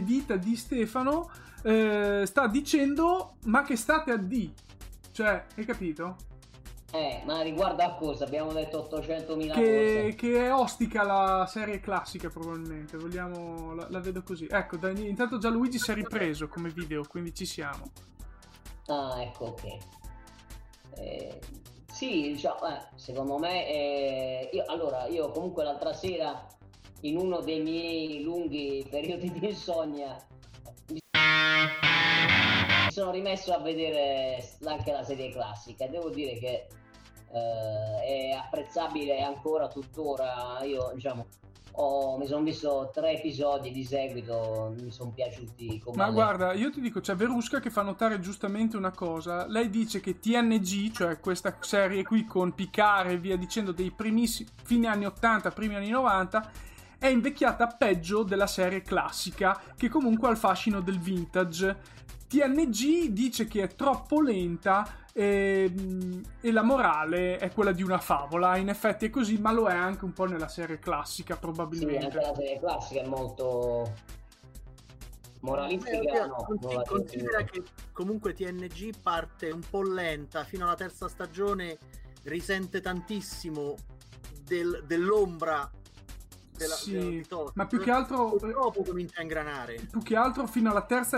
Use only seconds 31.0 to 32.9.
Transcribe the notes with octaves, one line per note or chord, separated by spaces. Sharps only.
D#3
D3 E3
F#2 A2
G2 F4